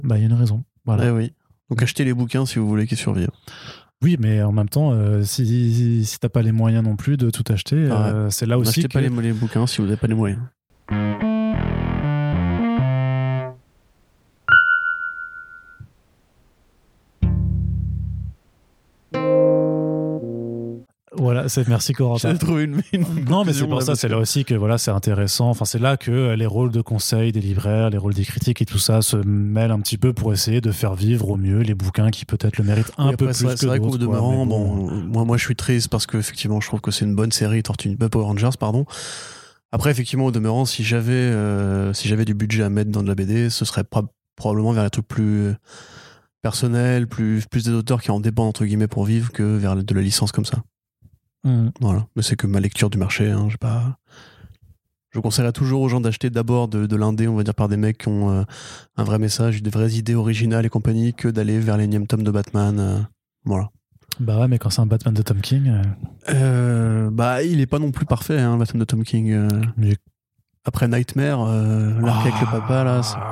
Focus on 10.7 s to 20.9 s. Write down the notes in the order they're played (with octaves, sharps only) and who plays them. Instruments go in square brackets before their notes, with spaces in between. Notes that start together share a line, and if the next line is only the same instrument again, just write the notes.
[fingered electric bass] G#2
A3
E1
D3
F2
A#3
C3
[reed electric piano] F6 F#6
[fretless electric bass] C#2 G2 F3
[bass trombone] D#3 [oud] C4
[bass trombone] A#2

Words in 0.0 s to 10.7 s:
Bah, il y a une raison. Voilà. Eh oui. Donc achetez les bouquins si vous voulez qu'ils survivent. Oui, mais en même temps, euh, si, si, si t'as pas les moyens non plus de tout acheter, Ah ouais. euh, c'est là aussi. N'achetez que- pas les, les bouquins si vous n'avez pas les moyens.